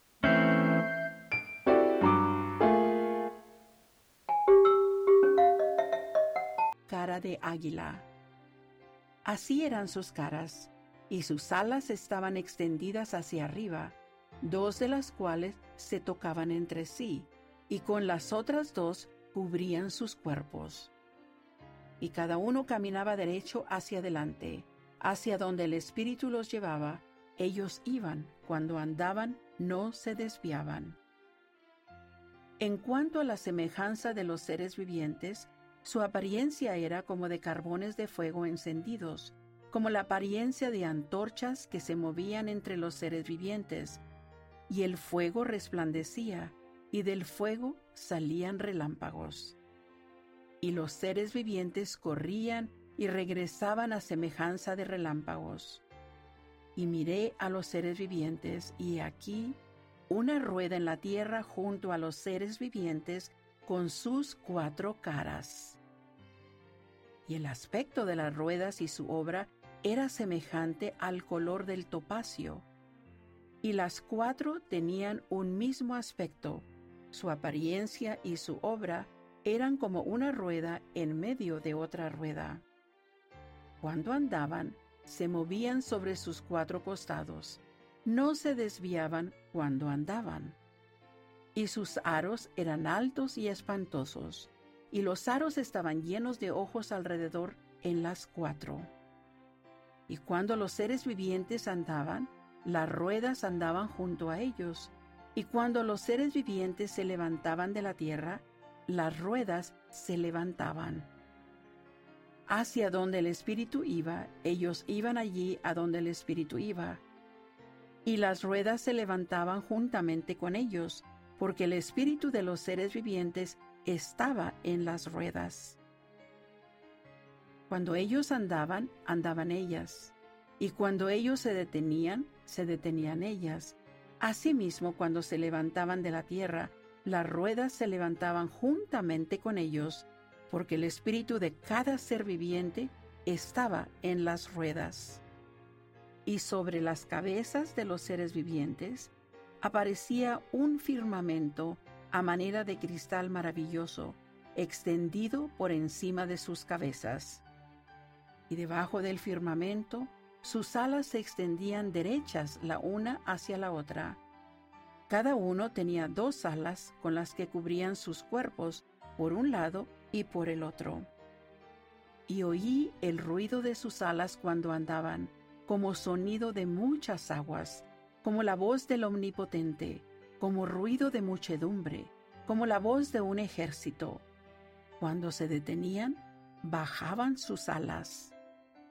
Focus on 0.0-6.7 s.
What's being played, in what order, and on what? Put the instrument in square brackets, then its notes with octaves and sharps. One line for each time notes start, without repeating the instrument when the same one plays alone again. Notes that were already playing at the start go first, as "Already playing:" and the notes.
[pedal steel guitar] E3 C4 C#4 [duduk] A3 [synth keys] E5 G6 C7
[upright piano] D7
C4 E4 F#4 G4 A4 D5
G2 F#3 D6
A3 A#3 F4 G#4
[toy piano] G#5
G4
E6
G4
C#4
F5
D#5
E5
E5
D#5
F#5
A5